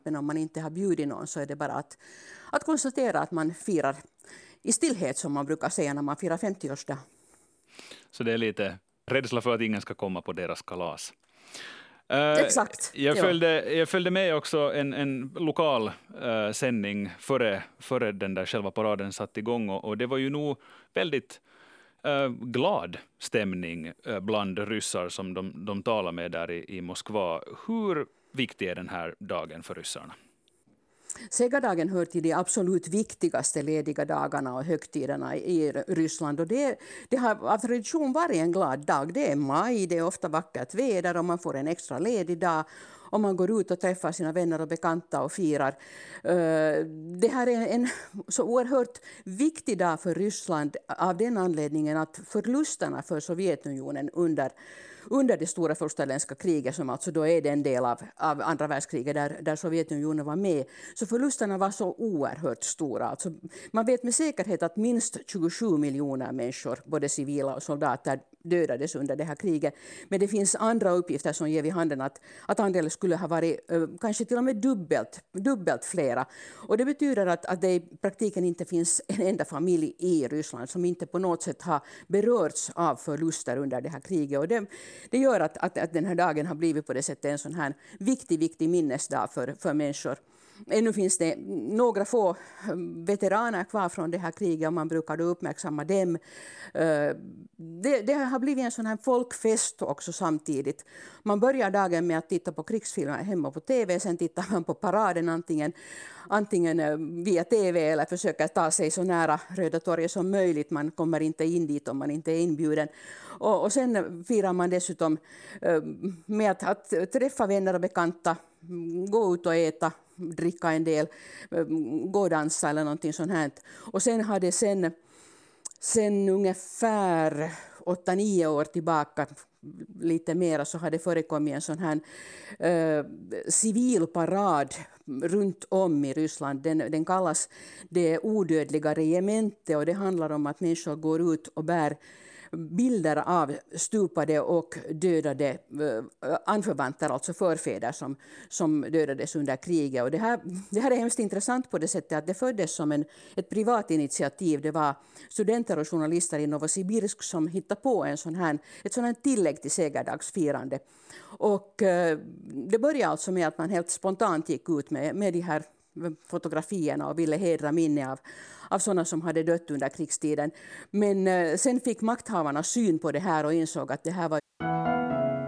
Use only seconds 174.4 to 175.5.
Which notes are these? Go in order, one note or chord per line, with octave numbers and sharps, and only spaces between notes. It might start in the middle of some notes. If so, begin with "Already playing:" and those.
E3 F#5
B3 F5
C#3 E5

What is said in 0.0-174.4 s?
Men om man inte har bjudit någon så är det bara att, att konstatera att man firar i stillhet som man brukar säga när man firar 50-årsdag. Så det är lite rädsla för att ingen ska komma på deras kalas. Uh, Exakt. Jag följde, jag följde med också en, en lokal uh, sändning före, före den där själva paraden satte igång och, och det var ju nog väldigt Eh, glad stämning eh, bland ryssar som de, de talar med där i, i Moskva. Hur viktig är den här dagen för ryssarna? Segerdagen hör till de absolut viktigaste lediga dagarna och högtiderna i Ryssland. Och det, det har av tradition varit en glad dag. Det är maj, det är ofta vackert väder och man får en extra ledig dag om man går ut och träffar sina vänner och bekanta och firar. Eh, det här är en så oerhört viktig dag för Ryssland av den anledningen att förlusterna för Sovjetunionen under, under det stora förstaländska kriget, som alltså då är den del av, av andra världskriget där, där Sovjetunionen var med, så förlusterna var så oerhört stora. Alltså, man vet med säkerhet att minst 27 miljoner människor, både civila och soldater, dödades under det här kriget. Men det finns andra uppgifter som ger vid handen att, att andelen skulle ha varit eh, kanske till och med dubbelt, dubbelt flera. Och det betyder att, att det i praktiken inte finns en enda familj i Ryssland som inte på något sätt har berörts av förluster under det här kriget. Och det, det gör att, att, att den här dagen har blivit på det sättet en sån här viktig, viktig minnesdag för, för människor. Ännu finns det några få eh, veteraner kvar från det här kriget och man brukar då uppmärksamma dem. Eh, det, det har blivit en sån här folkfest också samtidigt. Man börjar dagen med att titta på krigsfilmer hemma på TV, sen tittar man på paraden antingen, antingen eh, via TV eller försöker ta sig så nära Röda torget som möjligt. Man kommer inte in dit om man inte är inbjuden. Och, och sen firar man dessutom eh, med att, att träffa vänner och bekanta, mm, gå ut och äta, dricka en del, eh, mm, gå och dansa eller någonting sånt här. Och sen har det sen sen ungefär 8-9 år tillbaka, lite mera, så har det förekommit en sån här eh, civil parad runt om i Ryssland. Den, den kallas det odödliga regemente och det handlar om att människor går ut och bär bilder av stupade och dödade eh, anförvanter, alltså förfäder som, som dödades under kriget. Och det, här, det här är hemskt intressant på det sättet att det föddes som en, ett privat initiativ. Det var studenter och journalister i Novosibirsk som hittade på en sån här, ett sånt här tillägg till segerdagsfirande. Och, eh, det började alltså med att man helt spontant gick ut med, med de här fotografierna och ville hedra minne av, av sådana som hade dött under krigstiden. Men eh, sen fick makthavarna syn på det här och insåg att det här var